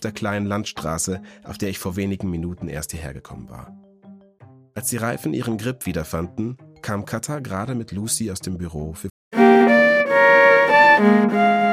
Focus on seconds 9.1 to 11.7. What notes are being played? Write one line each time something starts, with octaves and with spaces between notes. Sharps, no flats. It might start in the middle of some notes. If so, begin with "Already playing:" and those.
A#3 G4
D5
A#4 C#5
D5 A5
G#3 A#3
G#3 F5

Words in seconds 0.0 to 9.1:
der kleinen Landstraße, auf der ich vor wenigen Minuten erst hierher gekommen war. Als die Reifen ihren Grip wiederfanden, kam Kata gerade mit Lucy aus dem Büro für